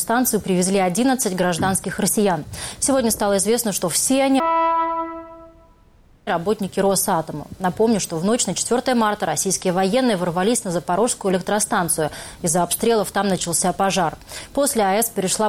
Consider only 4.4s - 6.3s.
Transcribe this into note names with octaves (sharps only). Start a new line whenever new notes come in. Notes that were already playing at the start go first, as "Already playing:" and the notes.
Already playing: E4